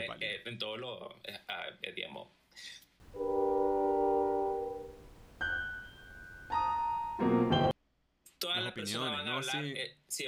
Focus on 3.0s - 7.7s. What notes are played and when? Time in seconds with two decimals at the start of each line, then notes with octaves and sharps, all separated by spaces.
3.17 D4 G4 A#4 B4
5.41 F#6 G6
6.50 A5 A#5 D#6
7.19 B2 F#3 A#3 C4 F4
7.50 D1 G1 C5 G5 G7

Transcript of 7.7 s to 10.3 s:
todas las, personas van a hablar, sí.